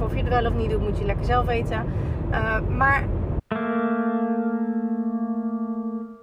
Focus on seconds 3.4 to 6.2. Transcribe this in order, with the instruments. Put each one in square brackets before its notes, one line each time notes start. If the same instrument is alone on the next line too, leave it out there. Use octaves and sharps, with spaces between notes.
[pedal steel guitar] A3 A#3